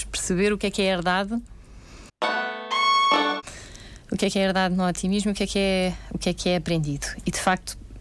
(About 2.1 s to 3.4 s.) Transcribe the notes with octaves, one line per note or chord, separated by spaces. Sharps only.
A3 B3 F#5
C#6
D4 A4 F#5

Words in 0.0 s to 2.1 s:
Perceber o que é que é herdado